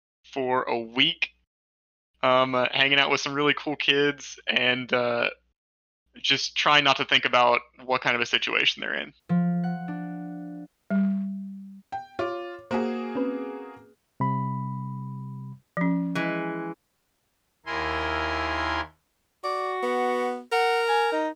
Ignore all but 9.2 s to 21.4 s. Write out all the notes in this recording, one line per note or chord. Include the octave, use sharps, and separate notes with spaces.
F3
F#5
D4
G3
G5
F4 C#5 D6
A#3 F#4 G#4 C5
C4 C#4 B4
C3 G3 B5
F3 C#4
E3 G#3
D#2 E4 A#4 G#5 C6
F#4 D5
B3
A#4 F#5
G#5
D#4